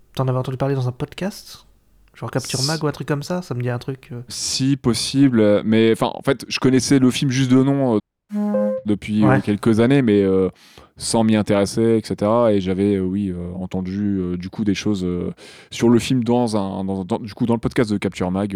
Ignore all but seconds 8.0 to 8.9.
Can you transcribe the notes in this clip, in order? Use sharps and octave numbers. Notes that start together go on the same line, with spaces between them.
G#3
C5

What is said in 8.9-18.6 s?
depuis euh, Ouais. quelques années, mais euh, sans m'y intéresser, etc. Et j'avais, euh, oui, euh, entendu euh, du coup des choses euh, sur le film dans un, dans, dans- du coup, dans le podcast de Capture Mag